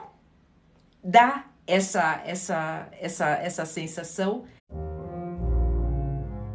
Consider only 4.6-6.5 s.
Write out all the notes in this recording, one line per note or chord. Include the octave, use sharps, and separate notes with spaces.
D#2
F3
A#1 D#2
C#3
G#2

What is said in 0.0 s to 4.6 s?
Dá essa, essa, essa, essa sensação